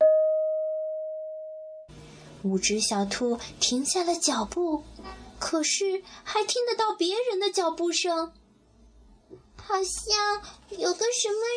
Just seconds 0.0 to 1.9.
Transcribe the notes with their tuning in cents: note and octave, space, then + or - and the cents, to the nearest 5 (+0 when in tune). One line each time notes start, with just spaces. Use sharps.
D#5 +10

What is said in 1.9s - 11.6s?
五只小兔停下了脚步，可是还听得到别人的脚步声。好像有个什么